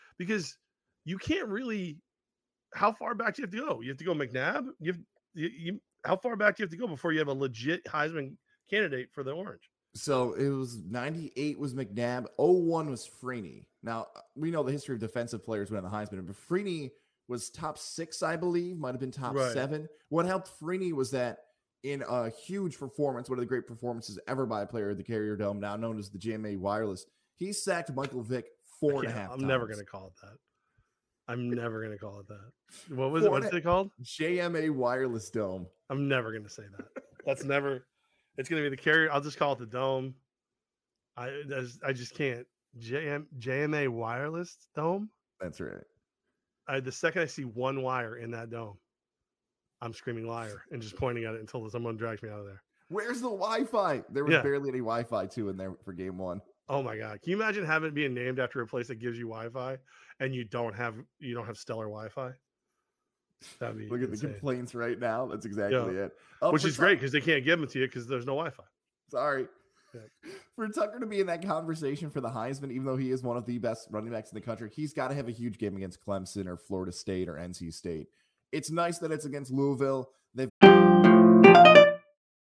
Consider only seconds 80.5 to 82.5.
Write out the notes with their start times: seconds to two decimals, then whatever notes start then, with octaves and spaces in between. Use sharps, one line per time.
80.63 G2 F3 G4
81.04 A2 F3
81.44 A#2 G4
81.48 F3
81.55 F5
81.65 D#5
81.75 D5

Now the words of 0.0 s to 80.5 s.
because you can't really. How far back do you have to go? You have to go McNabb. You, have, you, you how far back do you have to go before you have a legit Heisman candidate for the Orange? So it was 98 was McNabb, 01 was Freeney. Now we know the history of defensive players winning the Heisman, but Freeney was top six, I believe, might have been top right. seven. What helped Freeney was that in a huge performance, one of the great performances ever by a player at the Carrier Dome, now known as the JMA Wireless, he sacked Michael Vick four and a half. I'm times. never going to call it that. I'm never going to call it that. What was four it? What's it called? JMA Wireless Dome. I'm never going to say that. That's never. It's going to be the Carrier. I'll just call it the Dome. I I just can't. JM, JMA Wireless Dome. That's right. I, the second I see one wire in that dome, I'm screaming liar and just pointing at it until someone drags me out of there. Where's the Wi-Fi? There was yeah. barely any Wi-Fi too in there for game one. Oh my god! Can you imagine having it being named after a place that gives you Wi-Fi and you don't have you don't have stellar Wi-Fi? That'd be look insane. at the complaints right now. That's exactly yeah. it. Which is great because they can't give them to you because there's no Wi-Fi. Sorry. For Tucker to be in that conversation for the Heisman, even though he is one of the best running backs in the country, he's got to have a huge game against Clemson or Florida State or NC State. It's nice that it's against Louisville. They've